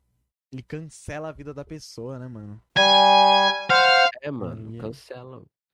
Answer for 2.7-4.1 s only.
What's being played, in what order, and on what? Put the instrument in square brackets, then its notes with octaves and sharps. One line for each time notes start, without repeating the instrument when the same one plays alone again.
[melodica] G3 [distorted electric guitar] G#5
[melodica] C5 F#5 [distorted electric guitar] F5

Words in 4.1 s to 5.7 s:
É, mano, Aí é- cancela.